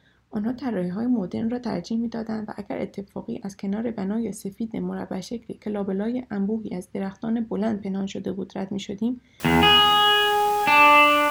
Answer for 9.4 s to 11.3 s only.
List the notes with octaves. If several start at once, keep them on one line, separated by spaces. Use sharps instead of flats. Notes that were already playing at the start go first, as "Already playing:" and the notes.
E2
G#4
D4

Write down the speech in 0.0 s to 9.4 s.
آنها طراحی های مدرن را ترجیح می‌دادند و اگر اتفاقی از کنار بنای سفید مربع شکلی که لابلای انبوهی از درختان بلند پنهان شده بود رد می شدیم